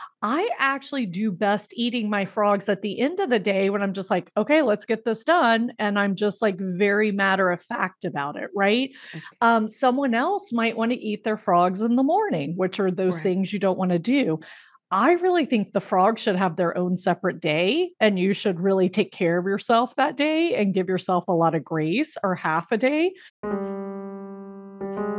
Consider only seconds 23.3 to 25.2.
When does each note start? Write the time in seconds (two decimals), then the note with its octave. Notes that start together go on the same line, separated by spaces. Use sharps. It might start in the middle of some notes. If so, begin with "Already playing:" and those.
23.43 G#3
23.51 G3
24.81 G3
24.97 G#3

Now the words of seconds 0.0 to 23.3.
I actually do best eating my frogs at the end of the day when I'm just like, okay, let's get this done. And I'm just like very matter of fact about it, right? Okay. Um, someone else might want to eat their frogs in the morning, which are those right. things you don't want to do. I really think the frogs should have their own separate day and you should really take care of yourself that day and give yourself a lot of grace or half a day.